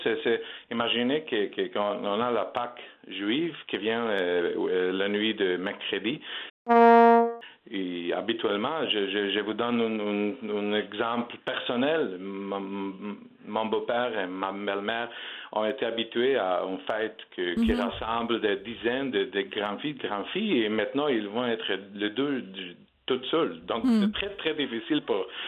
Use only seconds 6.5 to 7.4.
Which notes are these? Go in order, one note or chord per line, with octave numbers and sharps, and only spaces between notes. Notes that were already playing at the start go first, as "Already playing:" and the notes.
A#3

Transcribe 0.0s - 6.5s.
C'est, imaginez qu'on a la Pâque juive qui vient euh, euh, la nuit de mercredi.